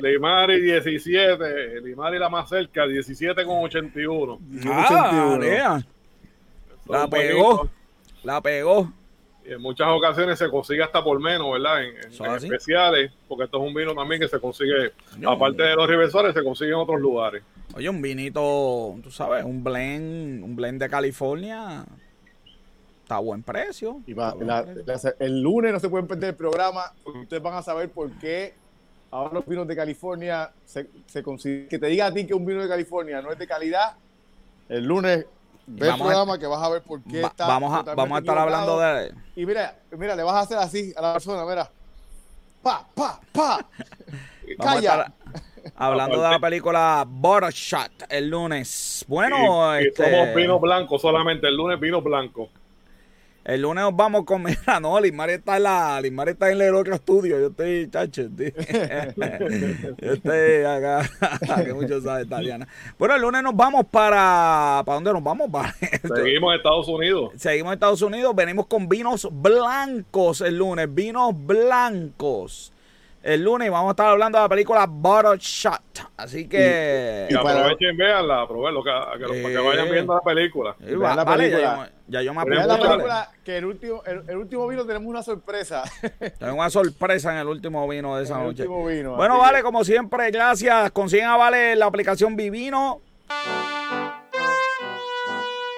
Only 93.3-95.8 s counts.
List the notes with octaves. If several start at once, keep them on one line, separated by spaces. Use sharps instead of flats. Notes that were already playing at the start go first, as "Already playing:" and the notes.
Already playing: D4
B2 F#3 A3
D3 G3 B3
E3 B3 C5
B2 G3 B3 B4
A2 G3 B3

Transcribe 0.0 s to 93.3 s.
Limari 17. Limari la más cerca, 17 con 81. Ah, La pegó. La pegó en muchas ocasiones se consigue hasta por menos, ¿verdad? En, especiales, porque esto es un vino también que se consigue, aparte de los reversores, se consigue en otros lugares. Oye, un vinito, tú sabes, un blend, un blend de California, está a buen precio. Y el lunes no se pueden perder el programa, porque ustedes van a saber por qué ahora los vinos de California se, se consiguen. Que te diga a ti que un vino de California no es de calidad, el lunes Ve el programa que vas a ver por qué está. Vamos a, vamos a estar hablando de. Y mira, mira, le vas a hacer así a la persona, mira. Pa, pa, pa. Calla. Hablando de la película Shot el lunes. Bueno, este... somos vino blanco solamente. El lunes vino blanco. El lunes nos vamos con. Mira, no, Limar está en la. Limar está en el otro estudio. Yo estoy, chacho. yo estoy acá. que mucho sabe Tatiana. Bueno, el lunes nos vamos para. ¿Para dónde nos vamos? Seguimos en Estados Unidos. Seguimos en Estados Unidos. Venimos con vinos blancos el lunes. Vinos blancos el lunes vamos a estar hablando de la película Bottle Shot. Así que. Y, aprovechen, veanla, aprovechen, que, que, vayan viendo la película. la vale, película. Ya, yo, me apunto. la película que el último, el, último vino tenemos una sorpresa. Tenemos una sorpresa en el último vino de esa noche. bueno, vale, como siempre, gracias. Consiguen a Vale la aplicación Vivino.